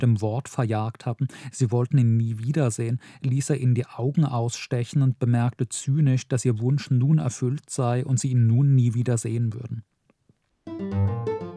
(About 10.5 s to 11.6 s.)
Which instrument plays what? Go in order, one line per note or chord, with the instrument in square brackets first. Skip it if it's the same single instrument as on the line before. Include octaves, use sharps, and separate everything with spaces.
[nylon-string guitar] E4
G3
G2
A#2
A4
F3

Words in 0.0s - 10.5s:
dem Wort verjagt hatten, sie wollten ihn nie wiedersehen, ließ er ihnen die Augen ausstechen und bemerkte zynisch, dass ihr Wunsch nun erfüllt sei und sie ihn nun nie wiedersehen würden.